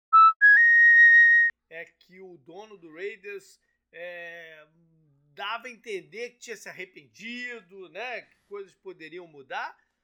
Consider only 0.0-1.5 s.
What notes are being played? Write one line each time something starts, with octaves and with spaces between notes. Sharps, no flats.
E6
G#6
A#6